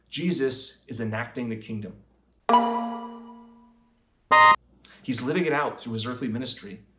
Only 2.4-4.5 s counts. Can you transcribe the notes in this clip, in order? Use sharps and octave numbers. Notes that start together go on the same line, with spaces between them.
A#3 B5
D#5 A#5 C6 D#6